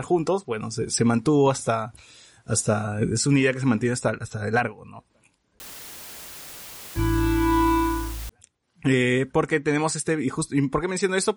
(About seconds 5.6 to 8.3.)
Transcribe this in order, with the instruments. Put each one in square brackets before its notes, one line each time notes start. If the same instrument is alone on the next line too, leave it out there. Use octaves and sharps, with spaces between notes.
[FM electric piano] A1 [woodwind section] D4 E4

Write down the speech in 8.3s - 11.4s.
Eh, porque tenemos este, y, justo, y ¿por qué menciono esto?